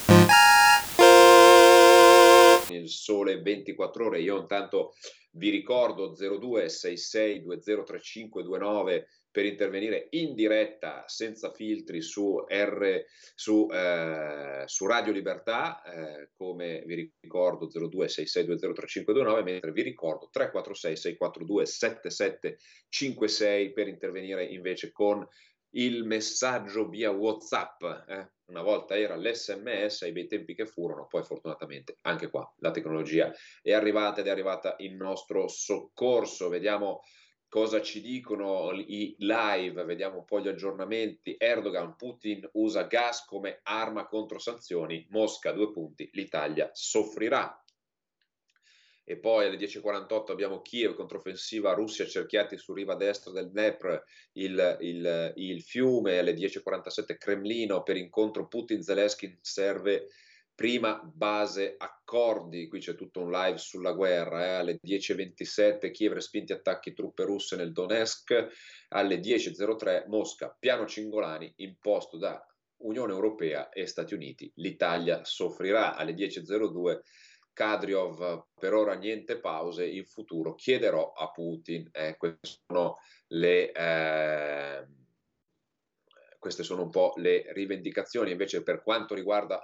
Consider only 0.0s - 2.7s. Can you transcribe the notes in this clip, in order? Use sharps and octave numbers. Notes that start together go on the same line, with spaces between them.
G#2 F3
G#5 A#5 F6
F4 A#4 C5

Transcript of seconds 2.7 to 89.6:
il sole 24 ore. Io intanto vi ricordo 0266203529 per intervenire in diretta senza filtri su, R, su, eh, su Radio Libertà, eh, come vi ricordo 0266203529, mentre vi ricordo 346 642 7756 per intervenire invece con il messaggio via WhatsApp. Eh? Una volta era l'SMS ai bei tempi che furono, poi fortunatamente anche qua la tecnologia è arrivata ed è arrivata in nostro soccorso. Vediamo cosa ci dicono i live, vediamo un po' gli aggiornamenti. Erdogan, Putin usa gas come arma contro sanzioni, Mosca due punti, l'Italia soffrirà e poi alle 10.48 abbiamo Kiev, controffensiva Russia, cerchiati su riva destra del Dnepr, il, il, il fiume, alle 10.47 Cremlino, per incontro Putin-Zelensky serve prima base accordi, qui c'è tutto un live sulla guerra, eh? alle 10.27 Kiev respinti attacchi truppe russe nel Donetsk, alle 10.03 Mosca, piano Cingolani imposto da Unione Europea e Stati Uniti, l'Italia soffrirà. Alle 10.02 Kadriov per ora niente pause, in futuro chiederò a Putin. Eh, queste, sono le, eh, queste sono un po' le rivendicazioni. Invece per quanto riguarda